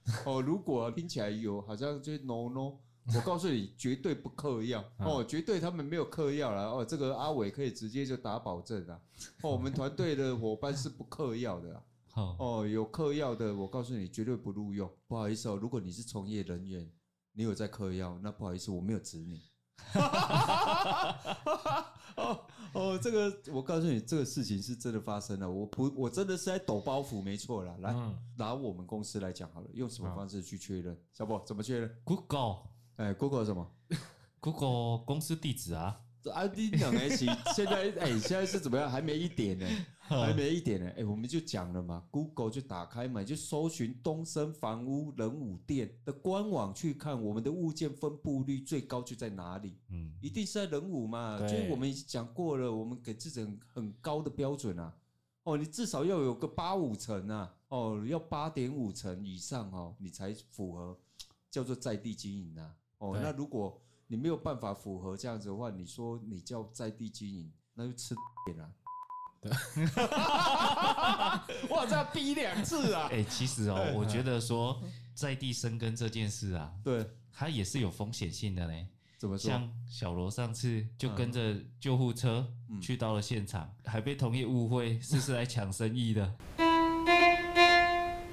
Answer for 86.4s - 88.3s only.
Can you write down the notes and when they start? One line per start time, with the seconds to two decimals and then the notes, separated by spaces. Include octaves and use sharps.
86.59 E4
87.07 F4
87.56 F4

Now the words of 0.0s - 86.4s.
哦。如果听起来有好像就 no no。我告诉你，绝对不嗑药哦，绝对他们没有嗑药了哦。这个阿伟可以直接就打保证啊。哦，我们团队的伙伴是不嗑药的啊。哦，有嗑药的，我告诉你，绝对不录用。不好意思哦，如果你是从业人员，你有在嗑药，那不好意思，我没有指你。哦哦，这个我告诉你，这个事情是真的发生了。我不，我真的是在抖包袱，没错啦。来，拿我们公司来讲好了，用什么方式去确认？小波怎么确认？Google。哎，Google 什么？Google 公司地址啊？ID 两 S，现在 哎，现在是怎么样？还没一点呢，还没一点呢。哎，我们就讲了嘛，Google 就打开嘛，就搜寻东升房屋仁武店的官网去看，我们的物件分布率最高就在哪里？嗯，一定是在仁武嘛。就我们已经讲过了，我们给这种很高的标准啊。哦，你至少要有个八五成啊，哦，要八点五成以上哦，你才符合叫做在地经营啊。哦，那如果你没有办法符合这样子的话，你说你叫在地经营，那就吃点 啊。对，哇，这要逼两次啊！哎，其实哦，我觉得说在地生根这件事啊，对，它也是有风险性的嘞。怎么说？像小罗上次就跟着救护车去到了现场，还被同业误会是是来抢生意的。